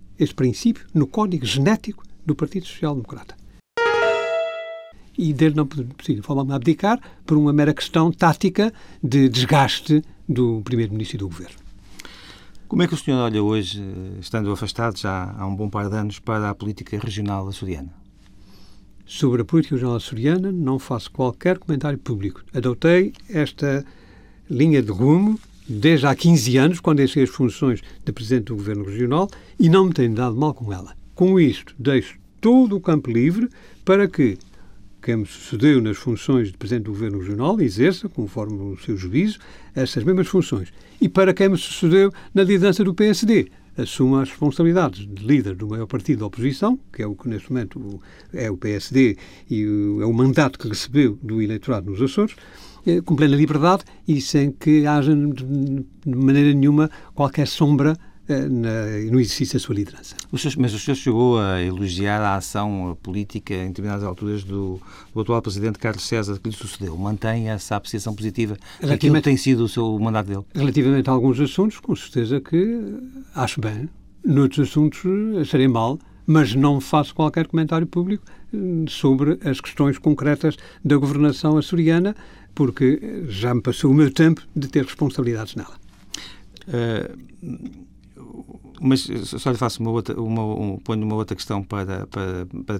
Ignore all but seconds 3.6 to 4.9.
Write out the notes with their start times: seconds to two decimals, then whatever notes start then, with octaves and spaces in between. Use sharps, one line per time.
3.77 A#4
3.86 G#4
3.94 A#4
4.02 E5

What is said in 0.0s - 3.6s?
este princípio no código genético do Partido Social Democrata.